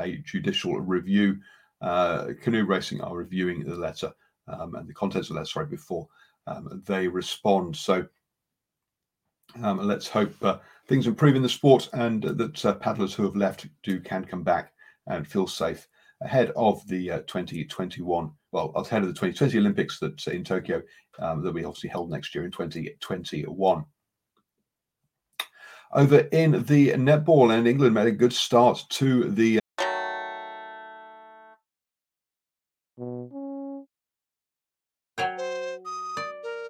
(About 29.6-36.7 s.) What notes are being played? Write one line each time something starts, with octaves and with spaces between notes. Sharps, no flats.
D#3 F#3 A3
B2
C#4
F#3 C#5 G5
C5
D#6
D5
A#4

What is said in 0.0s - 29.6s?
a judicial review. Canoe Racing are reviewing the letter um, and the contents of that sorry, before um, they respond. So um, let's hope uh, things improve in the sport and that uh, paddlers who have left do can come back and feel safe ahead of the uh, 2021, well, ahead of the 2020 Olympics that in Tokyo um, that we obviously held next year in 2021. Over in the netball, and England made a good start to the